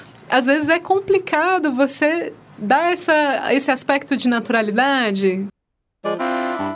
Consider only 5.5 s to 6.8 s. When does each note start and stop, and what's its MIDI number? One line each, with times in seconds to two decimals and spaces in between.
6.05 6.18 53
6.05 6.14 56
6.05 6.14 74
6.19 6.53 60
6.19 6.73 62
6.19 6.73 64
6.19 6.55 65
6.59 6.69 43